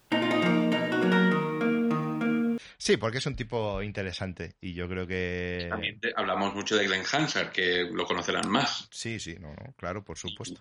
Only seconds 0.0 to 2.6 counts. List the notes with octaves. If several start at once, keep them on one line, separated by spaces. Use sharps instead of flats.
A#2 D#4
F4
D#4
F3 A#3
B2 D#4
F#4
F#3 A#3
A#4
D#3
A#3
D#3
A#3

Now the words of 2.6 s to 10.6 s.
Sí, porque es un tipo interesante y yo creo que... También hablamos mucho de Glenn Hansard, que lo conocerán más. Sí, sí, no, no claro, por supuesto.